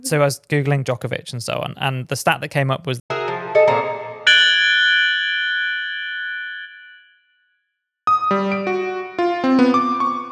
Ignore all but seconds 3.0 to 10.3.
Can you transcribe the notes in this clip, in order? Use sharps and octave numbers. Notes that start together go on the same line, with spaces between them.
F#4 G#4 A#4 E5
F3
G#4 A4 D#5
A#2 C4 G#4 A#5
F#6 G#6 A6 D7 F#7 G7
D#6
G3
D7
F#4
F4
C4
B3
D6
C#6